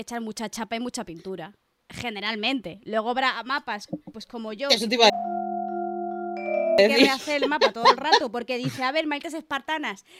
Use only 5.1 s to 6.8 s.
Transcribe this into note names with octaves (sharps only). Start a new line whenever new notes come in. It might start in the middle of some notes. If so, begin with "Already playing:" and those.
Already playing: G#3 F5 F#5
F4
F4
F4
D5
D#5
B3 E5